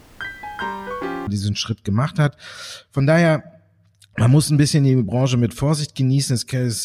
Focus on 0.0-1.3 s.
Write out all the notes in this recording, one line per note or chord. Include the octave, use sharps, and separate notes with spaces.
G6 B6
G#5
G3 A#5 C6 G6
B4 C#6
F3 C#4 F4 G4